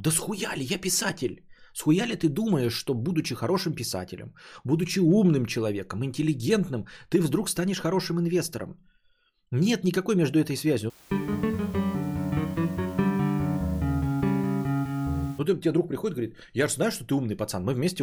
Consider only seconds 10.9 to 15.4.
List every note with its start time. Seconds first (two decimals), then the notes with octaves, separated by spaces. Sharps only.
11.11 D3 G3
11.28 G#3
11.32 F#2
11.43 A3
11.54 F#2
11.59 G#3
11.74 F#2 G3
11.94 D3
12.16 F#2
12.32 D3
12.37 F#2 D#3
12.57 F#2 E3
12.78 F#2 F#3
12.98 D3 G3
13.19 D3
13.40 F#2
13.61 D#2
13.82 C#3
14.02 C#3
14.23 C#3 G3
14.44 C#3
14.65 C#3
14.85 C#3
15.06 D#2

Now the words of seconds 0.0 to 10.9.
Да схуя ли, я писатель. Схуя ли ты думаешь, что будучи хорошим писателем, будучи умным человеком, интеллигентным, ты вдруг станешь хорошим инвестором? Нет никакой между этой связью.